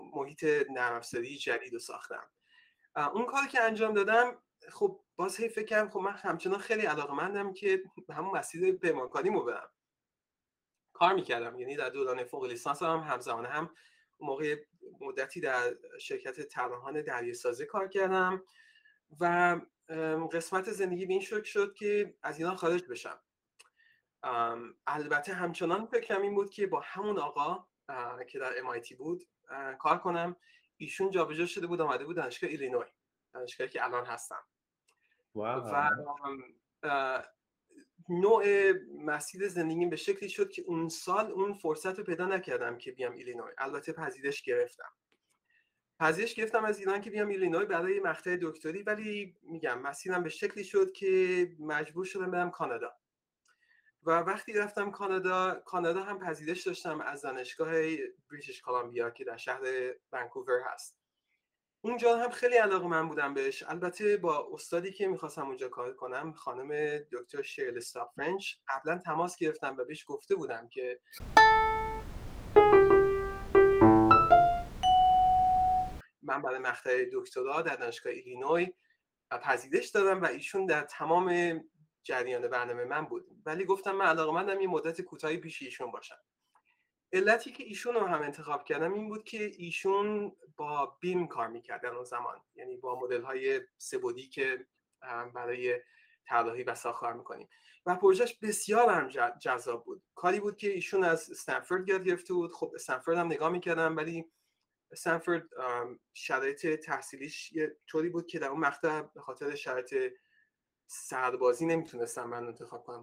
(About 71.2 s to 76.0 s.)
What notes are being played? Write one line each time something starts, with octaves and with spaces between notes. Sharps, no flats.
A4
G#4
G4
G4
G4
A2
E6
F5
F#5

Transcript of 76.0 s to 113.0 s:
من برای مقطع دکترا در دانشگاه ایلینوی پذیرش دادم و ایشون در تمام جریان برنامه من بود. ولی گفتم من علاقه مندم یه مدت کوتاهی پیش ایشون باشم. علتی که ایشون رو هم انتخاب کردم این بود که ایشون با بیم کار می‌کردن اون زمان. یعنی با مدل های سبودی که برای طراحی و ساخت می‌کنیم. و پروژهش بسیار هم جذاب بود. کاری بود که ایشون از استنفورد یاد گرفته بود. خب استنفورد هم نگاه می‌کردم ولی استنفورد شرایط تحصیلیش یه طوری بود که در اون مقطع به خاطر شرایط سربازی نمی‌تونستم من انتخاب کنم.